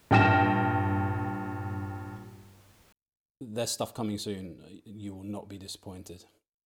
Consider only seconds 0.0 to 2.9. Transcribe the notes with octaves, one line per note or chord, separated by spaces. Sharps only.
A#1 G2 G5 F6 A#6 E7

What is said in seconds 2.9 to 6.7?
there's stuff coming soon you will not be disappointed